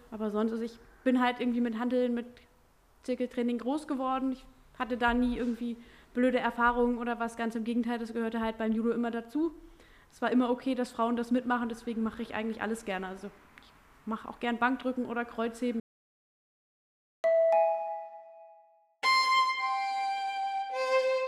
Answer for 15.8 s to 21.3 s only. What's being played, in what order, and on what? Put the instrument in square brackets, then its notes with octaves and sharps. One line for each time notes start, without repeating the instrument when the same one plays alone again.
[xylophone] E5
G#5
[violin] C6
G5
C5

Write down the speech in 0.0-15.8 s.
Aber sonst, also ich bin halt irgendwie mit Handeln, mit Zirkeltraining groß geworden. Ich hatte da nie irgendwie blöde Erfahrungen oder was. Ganz im Gegenteil, das gehörte halt beim Judo immer dazu. Es war immer okay, dass Frauen das mitmachen. Deswegen mache ich eigentlich alles gerne. Also ich mache auch gern Bankdrücken oder Kreuzheben.